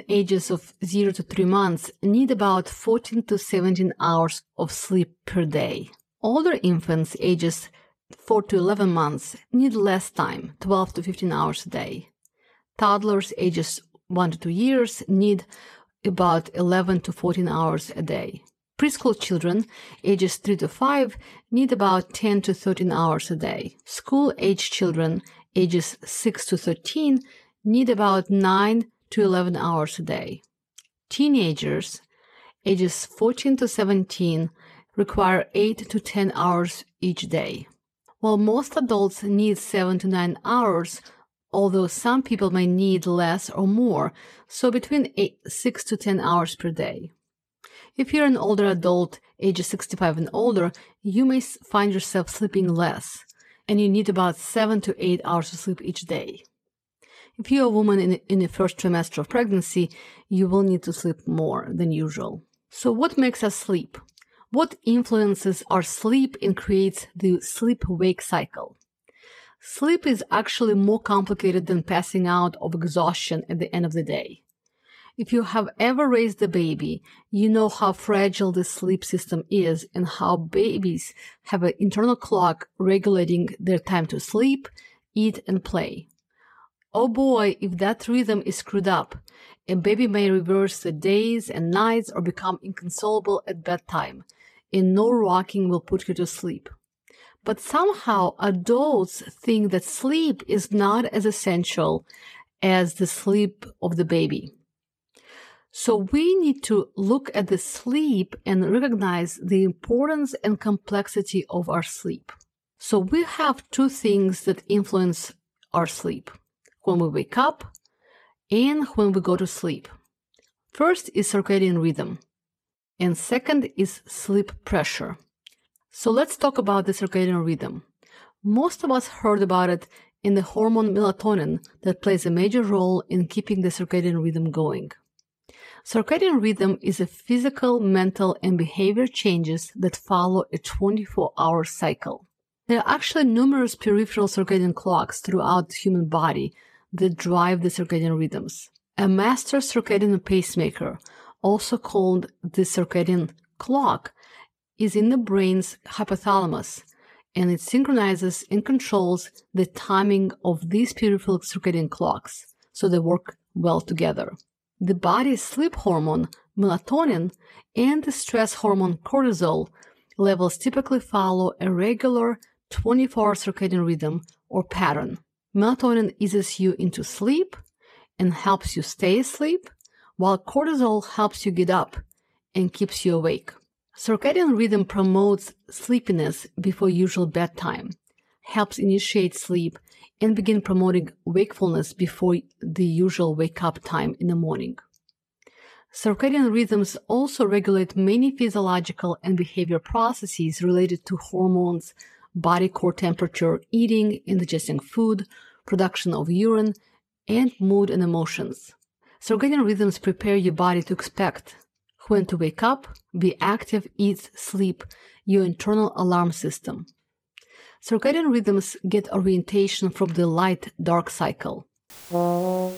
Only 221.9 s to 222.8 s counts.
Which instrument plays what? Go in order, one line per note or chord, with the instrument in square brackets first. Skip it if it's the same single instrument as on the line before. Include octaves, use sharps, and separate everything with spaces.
[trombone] F3
F#3